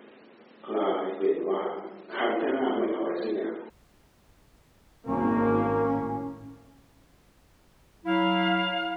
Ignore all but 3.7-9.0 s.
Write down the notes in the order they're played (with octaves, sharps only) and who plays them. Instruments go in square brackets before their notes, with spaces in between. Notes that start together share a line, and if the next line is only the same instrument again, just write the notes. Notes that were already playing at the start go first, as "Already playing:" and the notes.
[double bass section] G#1 C4 [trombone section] A#3 [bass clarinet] C#4
[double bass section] A2
[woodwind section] F#3 E4 [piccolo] F5